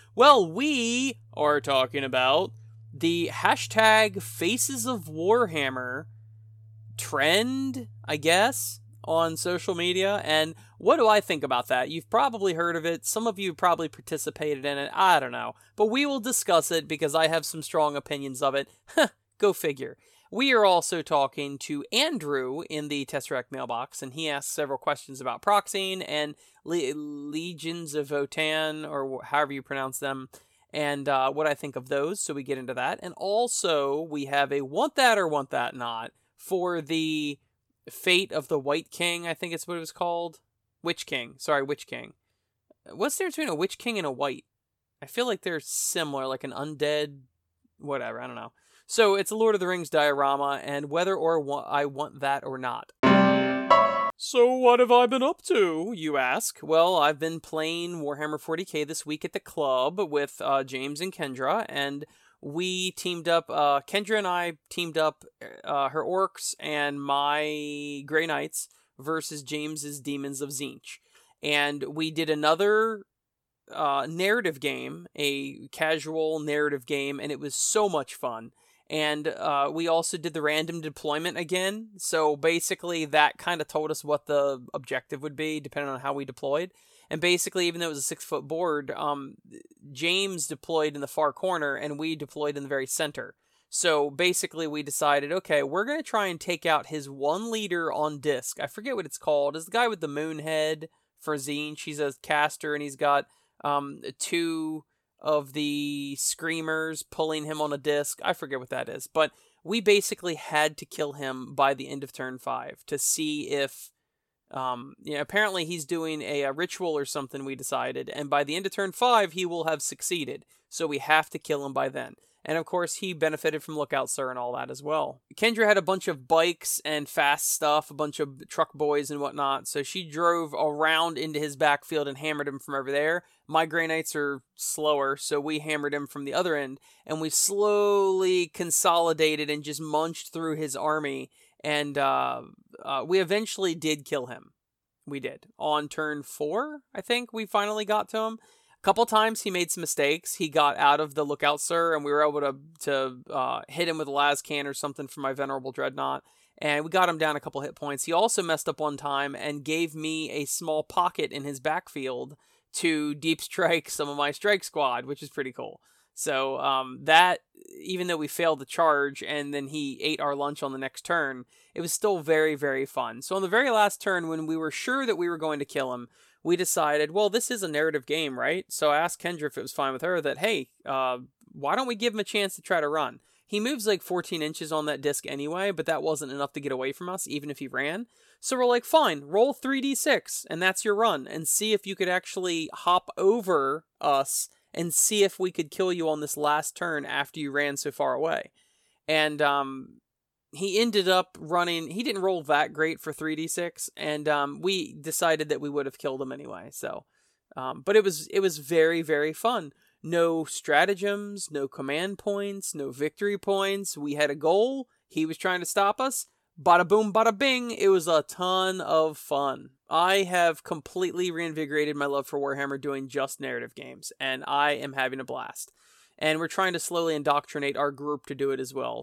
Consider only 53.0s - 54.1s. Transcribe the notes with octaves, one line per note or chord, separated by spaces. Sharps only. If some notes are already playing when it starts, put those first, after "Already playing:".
C3 G3
C#5 E5 B5